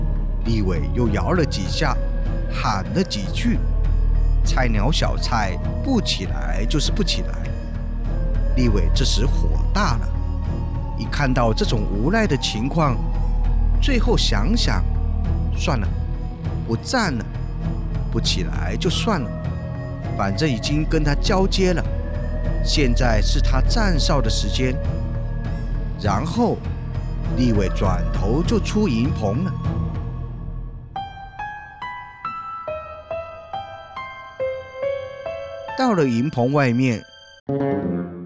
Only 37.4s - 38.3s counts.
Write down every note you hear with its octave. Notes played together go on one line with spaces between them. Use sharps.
C#3
C#3
G2
F2